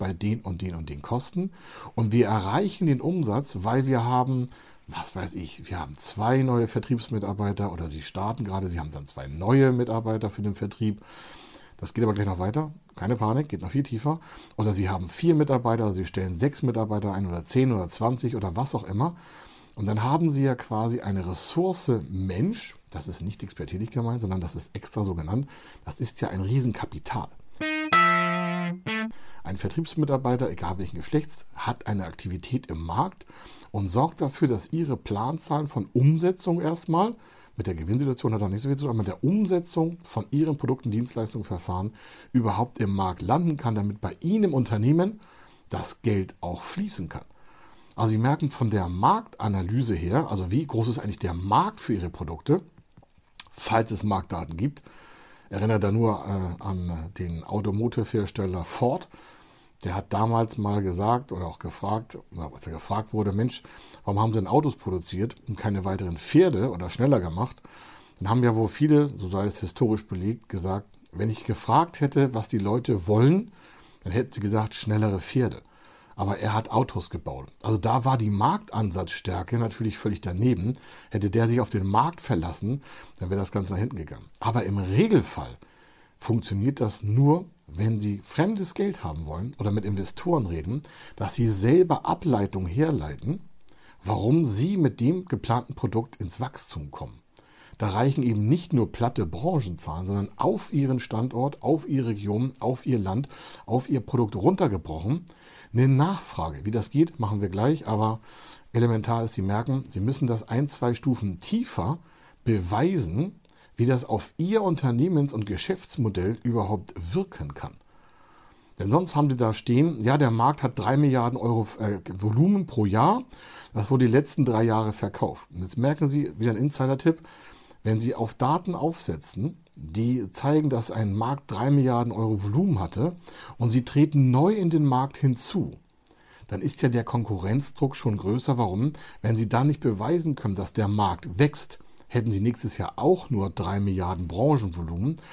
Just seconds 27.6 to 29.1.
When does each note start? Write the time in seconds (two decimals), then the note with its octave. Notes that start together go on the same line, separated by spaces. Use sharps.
27.61 D#4
27.93 F3 E5
28.88 A3